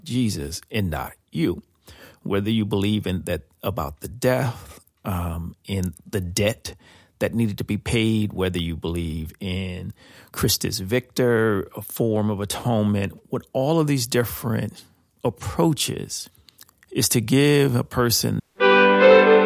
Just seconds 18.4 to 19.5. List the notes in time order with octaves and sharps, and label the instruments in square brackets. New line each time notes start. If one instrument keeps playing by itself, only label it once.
[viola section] G3 B3 D4 G4 B4
A4 C5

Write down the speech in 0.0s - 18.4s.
Jesus and not you. Whether you believe in that about the death, um, in the debt that needed to be paid, whether you believe in Christus Victor, a form of atonement, what all of these different approaches, is to give a person